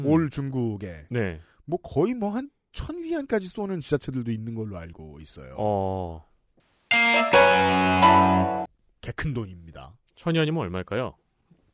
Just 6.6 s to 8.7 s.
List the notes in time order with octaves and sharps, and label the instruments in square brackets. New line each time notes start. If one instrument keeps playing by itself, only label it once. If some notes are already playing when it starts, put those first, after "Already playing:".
[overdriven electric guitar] A#3 F5
[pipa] D5 E5
[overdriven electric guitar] F#2 G#5 [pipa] G3 C#4 A#4 [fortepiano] B4 C#5
[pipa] D3 E3 B5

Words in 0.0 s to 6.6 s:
올 중국에 네. 뭐 거의 뭐 한 천 위안까지 쏘는 지자체들도 있는 걸로 알고 있어요. 어.